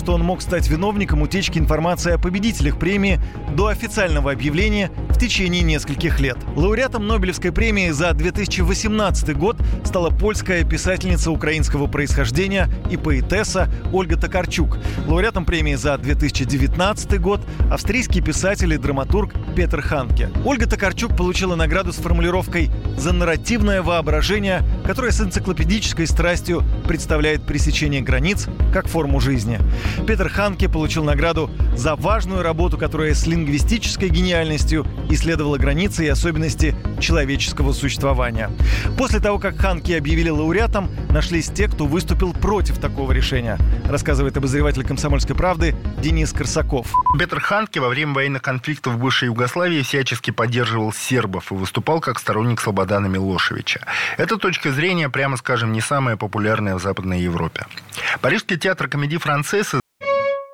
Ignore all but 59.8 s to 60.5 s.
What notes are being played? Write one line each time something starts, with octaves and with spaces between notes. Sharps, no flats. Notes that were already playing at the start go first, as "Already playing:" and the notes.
C#5